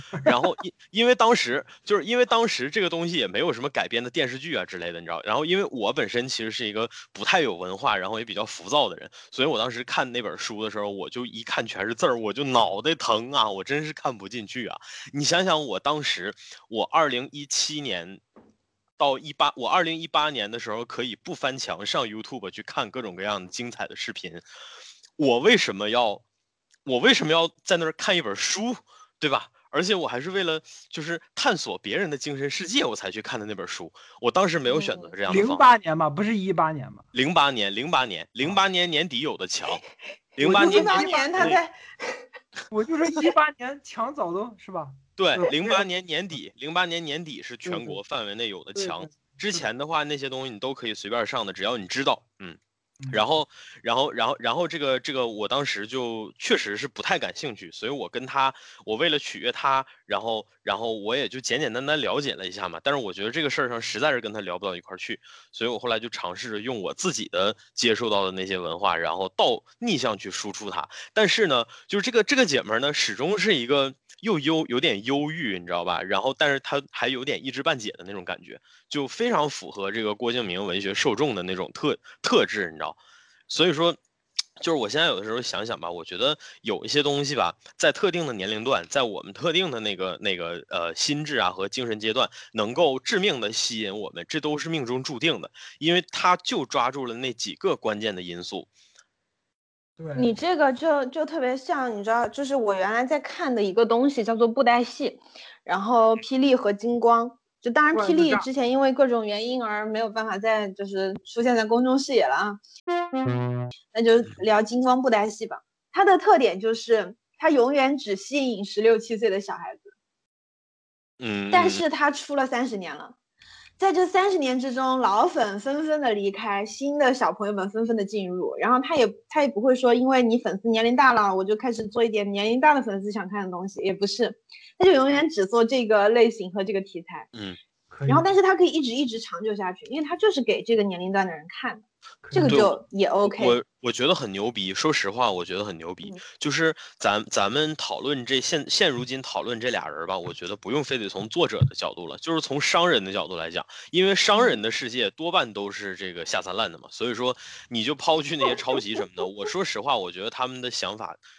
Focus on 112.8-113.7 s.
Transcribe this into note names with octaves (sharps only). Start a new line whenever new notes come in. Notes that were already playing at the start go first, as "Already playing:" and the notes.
F4
C4
B2